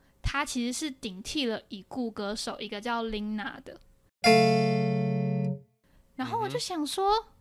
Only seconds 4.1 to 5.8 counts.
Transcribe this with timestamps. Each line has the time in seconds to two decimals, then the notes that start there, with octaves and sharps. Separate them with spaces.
4.24 C#3 F#3 A3 F5